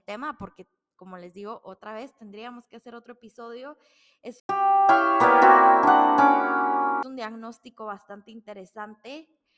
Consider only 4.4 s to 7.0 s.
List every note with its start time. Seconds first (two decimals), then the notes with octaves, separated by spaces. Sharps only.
4.49 G4
4.89 E4 C#5 F5 G5
5.20 A#3 B3 G4 D5
5.42 C4 E4 F#4
5.83 D4 F#5
6.18 C#4 D6